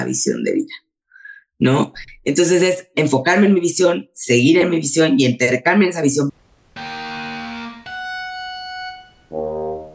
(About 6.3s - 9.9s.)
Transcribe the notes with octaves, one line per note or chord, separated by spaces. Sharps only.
A#3 G5
F#5
D#2